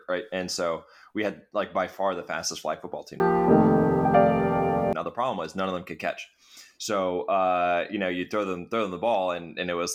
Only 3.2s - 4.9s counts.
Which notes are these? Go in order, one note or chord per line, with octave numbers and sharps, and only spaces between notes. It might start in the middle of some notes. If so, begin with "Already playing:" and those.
Already playing: D#2 F3 G4
F1 D#2 D#3 A3
G5
D5 F5